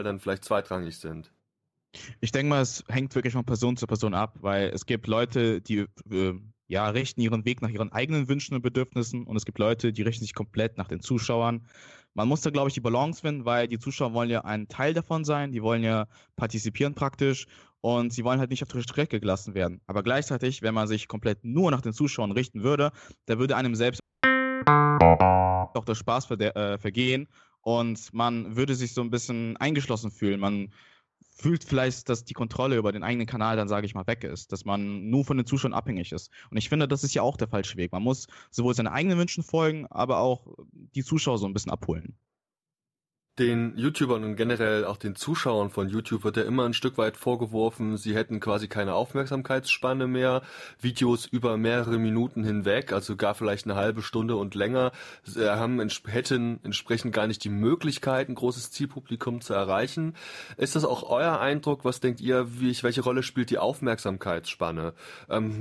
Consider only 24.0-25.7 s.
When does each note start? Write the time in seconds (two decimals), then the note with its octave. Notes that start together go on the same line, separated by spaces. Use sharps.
24.24 C4
24.67 D3
25.01 E2
25.20 F#2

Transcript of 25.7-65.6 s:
auch der Spaß ver äh, vergehen und man würde sich so ein bisschen eingeschlossen fühlen. Man fühlt vielleicht, dass die Kontrolle über den eigenen Kanal dann, sage ich mal, weg ist, dass man nur von den Zuschauern abhängig ist. Und ich finde, das ist ja auch der falsche Weg. Man muss sowohl seinen eigenen Wünschen folgen, aber auch die Zuschauer so ein bisschen abholen. Den YouTubern und generell auch den Zuschauern von YouTube wird ja immer ein Stück weit vorgeworfen, sie hätten quasi keine Aufmerksamkeitsspanne mehr, Videos über mehrere Minuten hinweg, also gar vielleicht eine halbe Stunde und länger, sie haben hätten entsprechend gar nicht die Möglichkeit, ein großes Zielpublikum zu erreichen. Ist das auch euer Eindruck? Was denkt ihr, wie, welche Rolle spielt die Aufmerksamkeitsspanne? Ähm,